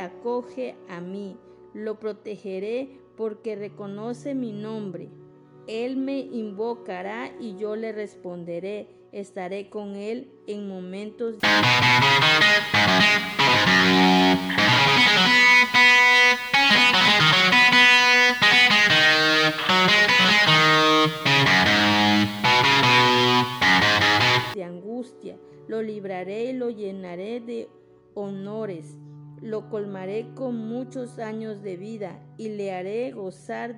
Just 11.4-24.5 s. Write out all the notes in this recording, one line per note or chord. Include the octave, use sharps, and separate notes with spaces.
G#2
B2
B2
C#3
D#3
G#3
G#2
F#2
G#3
C#3
B2
G#2
F#2
G#2
B2
D#3
C#3
C#3
B3
G#3
F#3
B3
B3
C#4
G#3
B3
F#3
B3
G#3
D#3
F#3
B3
B3
G#3
B3
G#3
D#3
F#3
G#3
B3
F#3
G#3
D#3
C#3
F#2
G#2
B2
C#3
B2
F#2
G#2
G#2
B2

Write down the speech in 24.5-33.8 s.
de angustia. Lo libraré y lo llenaré de honores. Lo colmaré con muchos años de vida y le haré gozar